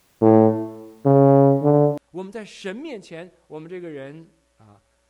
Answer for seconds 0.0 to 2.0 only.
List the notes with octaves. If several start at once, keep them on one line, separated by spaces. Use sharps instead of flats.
A2
C#3
D3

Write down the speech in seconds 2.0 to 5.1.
我们在神面前，我们这个人啊，